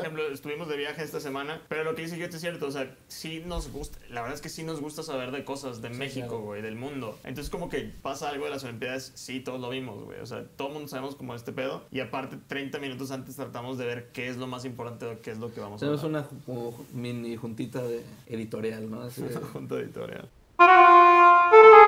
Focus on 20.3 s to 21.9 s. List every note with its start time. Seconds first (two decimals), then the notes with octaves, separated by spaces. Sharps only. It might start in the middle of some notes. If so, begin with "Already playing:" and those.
20.60 F4
20.68 F#4
20.76 F4
21.52 A4
21.63 A4
21.72 G#4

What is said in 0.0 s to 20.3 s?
ejemplo, estuvimos de viaje esta semana, pero lo que dice Guete es cierto, o sea, sí nos gusta, la verdad es que sí nos gusta saber de cosas de México, claro. güey, del mundo. Entonces como que pasa algo de las Olimpiadas, sí, todos lo vimos, güey, o sea, todo el mundo sabemos como este pedo. Y aparte, 30 minutos antes tratamos de ver qué es lo más importante o qué es lo que vamos a Tenemos hablar. una como mini juntita de editorial, ¿no? Así de- junta editorial.